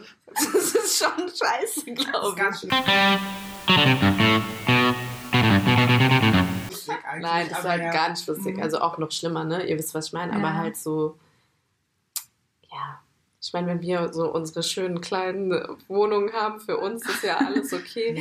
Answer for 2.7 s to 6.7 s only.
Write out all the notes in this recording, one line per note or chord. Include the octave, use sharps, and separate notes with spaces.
C4
G3
F#3
D3
C3
G2
A2
B2
B2
A2
G2
B2
B2
B2
C3
C3
A2
F#2